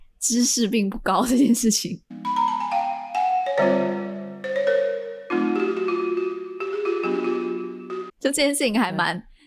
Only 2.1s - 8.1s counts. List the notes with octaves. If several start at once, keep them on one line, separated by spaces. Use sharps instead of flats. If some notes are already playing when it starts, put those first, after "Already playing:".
Already playing: F3 G#3 B3 D#4
B5
A#5
A5
G#5
F5 G5
F#5 G#5
C#5
D3 G3 C4 F4 C5 D5
C5
C#5
A#4 C5
F#3 A3 C4 D#4 F4
G4
F#4
F#4
F4
F#4
G4
G#4
F4 G4
F#3 B3 D4 G4
F#4
F4 G4
F#4